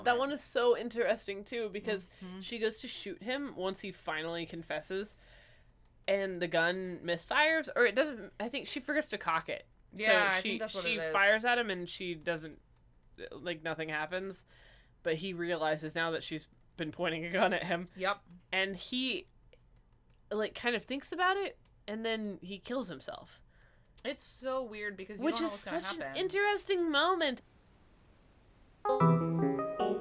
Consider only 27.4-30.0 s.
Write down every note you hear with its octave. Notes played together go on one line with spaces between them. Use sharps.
C4 G#4
E2 C3 B4 E5 D6
E3
C#3 G4
D#5
G3 G#3 A#3 F#4